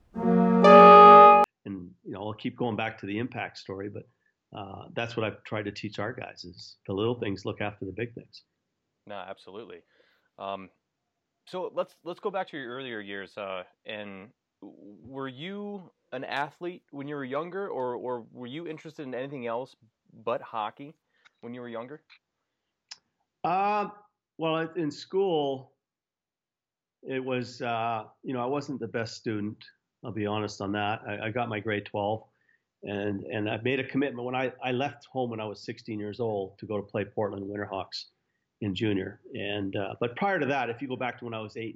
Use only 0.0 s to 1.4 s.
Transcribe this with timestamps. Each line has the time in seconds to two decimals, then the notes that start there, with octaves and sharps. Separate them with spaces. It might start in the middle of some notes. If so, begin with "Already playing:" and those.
0.18 F#3 A#3
0.64 G#4 D5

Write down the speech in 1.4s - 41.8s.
and you know i'll keep going back to the impact story but uh, that's what i've tried to teach our guys is the little things look after the big things No, absolutely. Um, so let's let's go back to your earlier years. Uh, and were you an athlete when you were younger, or or were you interested in anything else but hockey when you were younger? Uh, well, in school, it was, uh, you know, I wasn't the best student. I'll be honest on that. I, I got my grade 12, and and I made a commitment when I, I left home when I was 16 years old to go to play Portland Winterhawks in junior. And uh, but prior to that, if you go back to when I was eight